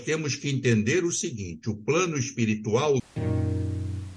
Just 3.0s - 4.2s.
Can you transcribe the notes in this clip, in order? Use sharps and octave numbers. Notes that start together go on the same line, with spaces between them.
F#2 A#2 D#3